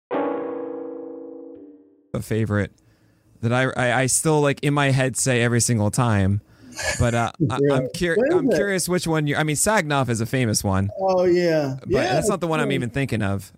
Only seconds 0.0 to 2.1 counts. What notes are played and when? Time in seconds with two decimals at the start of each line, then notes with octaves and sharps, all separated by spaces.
0.11 C#4 D4 E4 G4 A#4 B4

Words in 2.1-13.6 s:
a favorite that I, I I still like in my head say every single time. But uh, I, I'm, Really? cur- I'm it? curious which one you. I mean, Sagnoff is a famous one, Oh, yeah. but yeah, that's not the one I'm even thinking of.